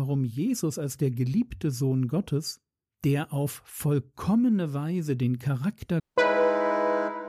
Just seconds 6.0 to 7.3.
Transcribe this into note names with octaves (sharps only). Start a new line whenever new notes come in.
G#3 D#4 E4 B4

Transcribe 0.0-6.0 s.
warum Jesus als der geliebte Sohn Gottes, der auf vollkommene Weise den Charakter